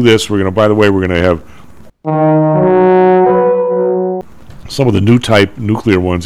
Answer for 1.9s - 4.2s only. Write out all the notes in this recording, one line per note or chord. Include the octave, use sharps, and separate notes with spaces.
D#3
F#3
B4
F#3